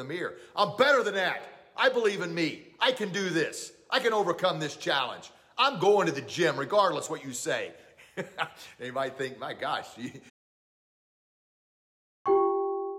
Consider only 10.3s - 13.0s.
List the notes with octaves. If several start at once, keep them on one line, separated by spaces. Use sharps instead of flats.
F4 G4 G5 C#6